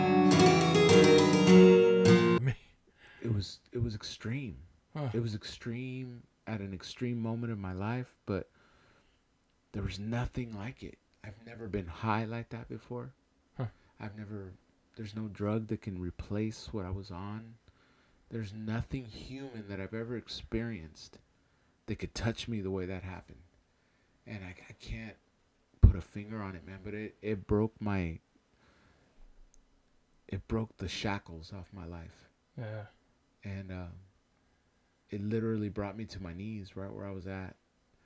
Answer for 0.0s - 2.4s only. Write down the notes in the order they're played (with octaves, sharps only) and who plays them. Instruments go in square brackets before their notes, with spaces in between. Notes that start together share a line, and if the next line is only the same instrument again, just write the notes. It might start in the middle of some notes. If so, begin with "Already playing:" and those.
Already playing: [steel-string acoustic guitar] G2 D3 F#3 F#4
F2 C#3 E3 F4
F#4
G4
F#4
G#4
G2 D#3 F#3 A#4
A#4
B4
A#4
A#2 F#3
A#2 F3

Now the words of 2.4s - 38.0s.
me? it was it was extreme. Huh. It was extreme at an extreme moment in my life, but there was nothing like it. I've never been high like that before. Huh. I've never there's no drug that can replace what I was on. There's nothing human that I've ever experienced that could touch me the way that happened. And I, I can't put a finger on it, man, but it, it broke my it broke the shackles off my life Yeah. and um, it literally brought me to my knees right where I was at,